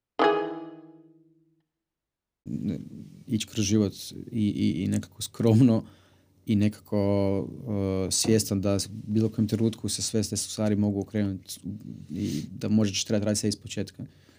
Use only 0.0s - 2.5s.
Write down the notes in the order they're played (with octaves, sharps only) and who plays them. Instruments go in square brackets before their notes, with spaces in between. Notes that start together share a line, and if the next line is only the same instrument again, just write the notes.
[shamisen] D#3 E3 G#4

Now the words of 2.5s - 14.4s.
ne, ići kroz život i, i, i nekako skromno i nekako uh, svjestan da bilo kojem trenutku se sve te stvari mogu okrenuti i da možeš trebati raditi sve iz početka.